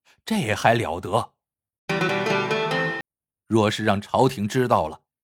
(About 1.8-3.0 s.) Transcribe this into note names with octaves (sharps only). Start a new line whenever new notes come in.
E2 G3
F#3
B2 G3
A3
B2 G3
E2 A3
E2 C4